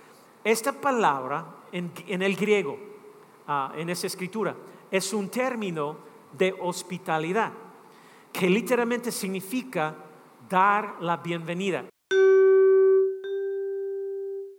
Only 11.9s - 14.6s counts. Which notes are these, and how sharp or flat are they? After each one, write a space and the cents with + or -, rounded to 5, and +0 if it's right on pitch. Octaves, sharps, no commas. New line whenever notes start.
G4 -40
G4 +0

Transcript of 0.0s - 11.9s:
Esta palabra en, el griego, ah, en esa escritura, es un término de hospitalidad, que literalmente significa dar la bienvenida.